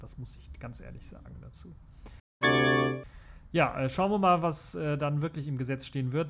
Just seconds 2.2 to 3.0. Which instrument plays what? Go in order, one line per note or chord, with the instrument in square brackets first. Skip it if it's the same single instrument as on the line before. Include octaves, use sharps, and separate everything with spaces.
[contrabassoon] D2 [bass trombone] C3 [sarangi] D5 [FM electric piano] C#6 G#6 A6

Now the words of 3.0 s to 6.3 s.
Ja, äh, schauen wir mal, was äh, dann wirklich im Gesetz stehen wird.